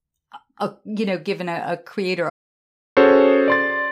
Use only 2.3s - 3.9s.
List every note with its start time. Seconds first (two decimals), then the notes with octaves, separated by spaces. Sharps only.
2.97 C#4 F#4 G#4 A4 C5 C#5
3.48 D5 C6 A6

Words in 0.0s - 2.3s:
a, you know, given a, a creator